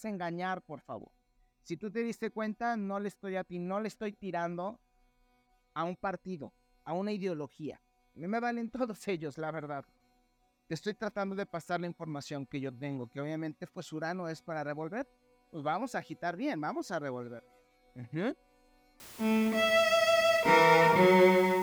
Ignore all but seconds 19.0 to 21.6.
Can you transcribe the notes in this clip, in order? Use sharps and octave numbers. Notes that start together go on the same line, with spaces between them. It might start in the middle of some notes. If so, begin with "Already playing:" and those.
A3
E5
E3 A#4
F#3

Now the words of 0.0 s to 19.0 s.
engañar, por favor. Si tú te diste cuenta, no le estoy a ti, no le estoy tirando a un partido, a una ideología. A mí me valen todos ellos, la verdad. Te estoy tratando de pasar la información que yo tengo, que obviamente pues Urano es para revolver. Pues vamos a agitar bien, vamos a revolver.